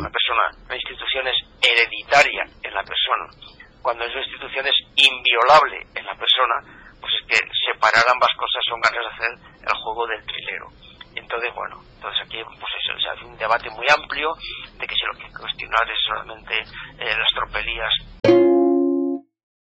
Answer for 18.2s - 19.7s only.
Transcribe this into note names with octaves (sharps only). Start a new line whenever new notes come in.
C#4 F4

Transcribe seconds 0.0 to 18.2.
la persona, la institución es hereditaria en la persona. Cuando es una institución es inviolable en la persona, pues es que separar ambas cosas son ganas de hacer el juego del trilero. Entonces, bueno, entonces aquí pues eso, sea, hay un debate muy amplio de que si lo que cuestionar es solamente eh, las tropelías